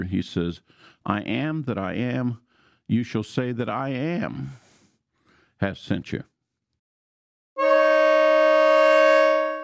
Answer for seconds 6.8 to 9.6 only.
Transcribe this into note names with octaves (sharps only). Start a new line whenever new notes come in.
D#4 C#5